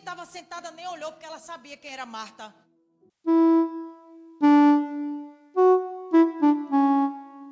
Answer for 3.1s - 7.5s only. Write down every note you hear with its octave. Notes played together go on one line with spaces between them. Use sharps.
E4
D4
F#4
E4
D4
C#4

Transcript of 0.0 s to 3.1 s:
estava sentada, nem olhou porque ela sabia quem era Marta.